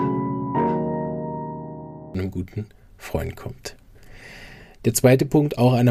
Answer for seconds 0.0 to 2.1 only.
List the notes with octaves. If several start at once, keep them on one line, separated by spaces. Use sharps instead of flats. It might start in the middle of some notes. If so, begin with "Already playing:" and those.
Already playing: E1 D2 C#3 F#3 B5
D#2 D#3 F#3 A#5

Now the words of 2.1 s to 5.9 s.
einem guten Freund kommt. Der zweite Punkt, auch einer